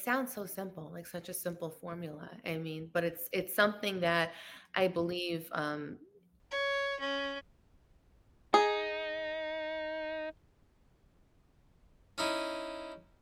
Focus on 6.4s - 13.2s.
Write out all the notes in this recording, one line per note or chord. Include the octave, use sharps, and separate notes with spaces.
C#5
C#4
D#4 G#4
C#4 D#4 E4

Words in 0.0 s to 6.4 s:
sounds so simple, like such a simple formula. I mean, but it's it's something that I believe um,